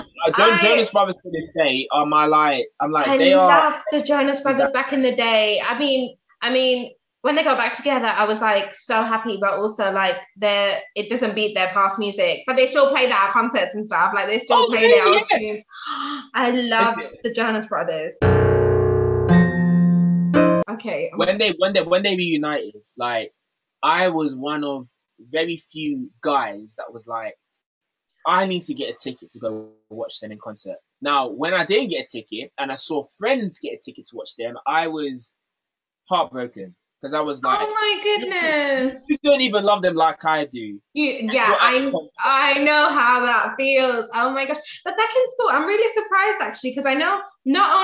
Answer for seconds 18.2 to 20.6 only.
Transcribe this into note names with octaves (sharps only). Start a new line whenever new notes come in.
B1 F#2
F3 A5 A#6
D4 E4 C5 D#5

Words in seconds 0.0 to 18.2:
Uh, I, Jonas Brothers to this day are my like. I'm like I they loved the Jonas Brothers back in the day. I mean, I mean, when they got back together, I was like so happy, but also like their it doesn't beat their past music. But they still play that at concerts and stuff. Like they still oh, play their old tune. I loved listen, the Jonas Brothers.